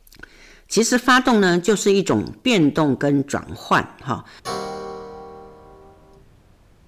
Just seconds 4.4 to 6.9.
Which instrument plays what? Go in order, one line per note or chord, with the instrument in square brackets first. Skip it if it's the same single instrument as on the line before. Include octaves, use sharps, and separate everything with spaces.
[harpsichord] D#2 G3 A#3 C4 F#4 D5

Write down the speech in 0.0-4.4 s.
其实发动呢，就是一种变动跟转换，哈，